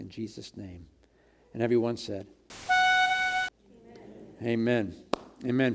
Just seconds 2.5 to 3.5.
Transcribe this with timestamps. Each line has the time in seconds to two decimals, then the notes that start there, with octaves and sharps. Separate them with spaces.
2.69 F#5
3.09 F#5